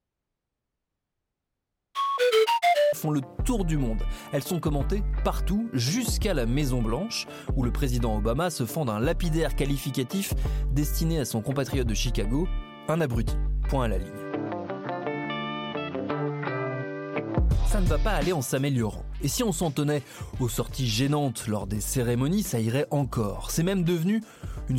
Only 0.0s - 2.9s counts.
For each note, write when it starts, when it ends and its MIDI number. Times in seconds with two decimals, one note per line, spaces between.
1.96 2.16 85
2.19 2.29 71
2.32 2.43 69
2.47 2.57 82
2.63 2.72 77
2.75 2.90 74